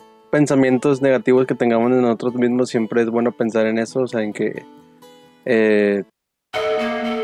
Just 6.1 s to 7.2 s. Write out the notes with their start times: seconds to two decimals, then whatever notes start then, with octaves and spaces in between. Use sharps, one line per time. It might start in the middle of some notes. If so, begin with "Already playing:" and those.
6.54 A4 D#5 F#5
6.79 A#3
7.04 A4